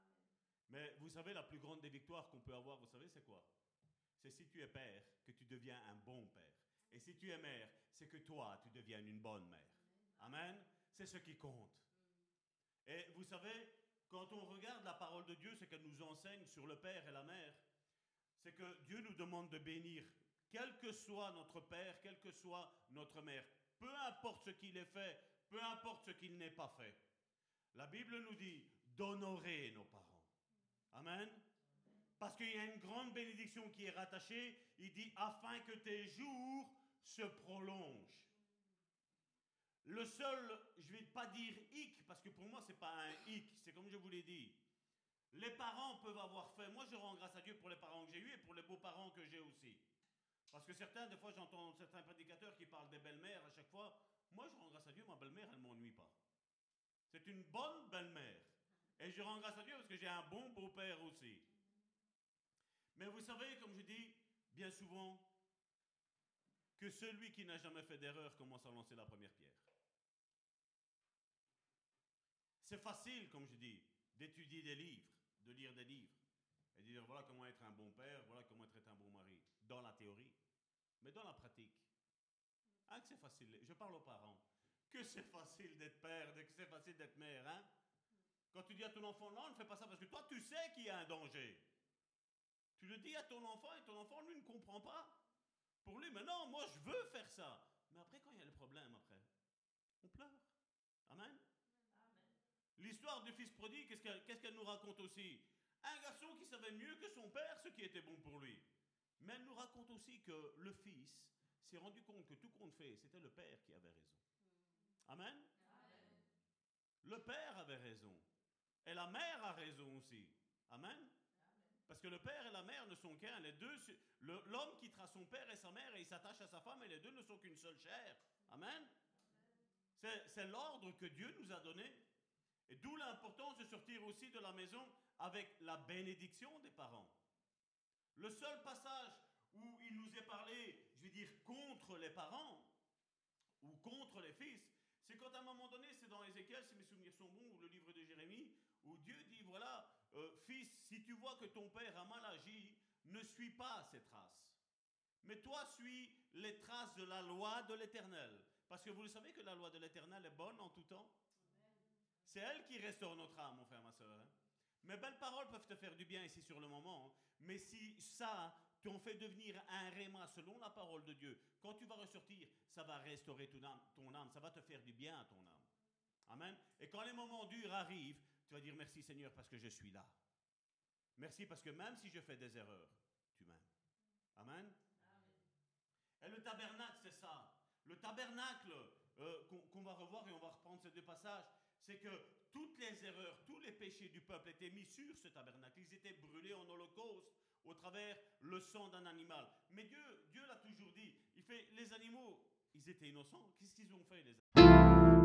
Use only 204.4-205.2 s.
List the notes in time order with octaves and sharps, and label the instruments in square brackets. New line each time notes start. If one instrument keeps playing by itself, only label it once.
[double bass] C2 E3 [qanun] A3 E4 F4